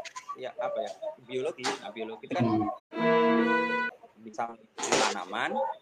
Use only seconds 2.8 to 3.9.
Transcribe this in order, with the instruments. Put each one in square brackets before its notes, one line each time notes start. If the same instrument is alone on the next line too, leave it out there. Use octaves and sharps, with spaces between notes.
[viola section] E3 A#3 E4
B4